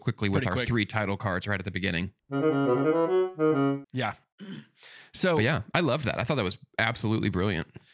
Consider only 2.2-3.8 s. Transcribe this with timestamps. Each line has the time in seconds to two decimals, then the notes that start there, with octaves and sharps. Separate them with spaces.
2.32 C#3
2.41 D#3
2.50 C#3
2.67 B2
2.75 C#3
2.84 D#3
2.92 E3
3.07 F#3
3.38 D#3
3.53 C#3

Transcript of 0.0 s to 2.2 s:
quickly with Pretty our quick. three title cards right at the beginning.